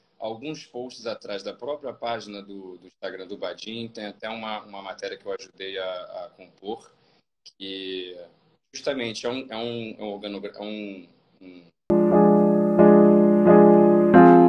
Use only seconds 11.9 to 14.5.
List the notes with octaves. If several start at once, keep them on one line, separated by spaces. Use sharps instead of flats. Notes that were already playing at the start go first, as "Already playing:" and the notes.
Already playing: F3 G#3 D4
F3 G#3 D4 G#4
F3 G#3 D4 G#4
F3 G#3 D4 G#4
F3 C4 F4 G#4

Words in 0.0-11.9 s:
alguns posts atrás da própria página do, do Instagram do Badim, tem até uma, uma matéria que eu ajudei a, a compor, que justamente é, um, é, um, é, um, é um,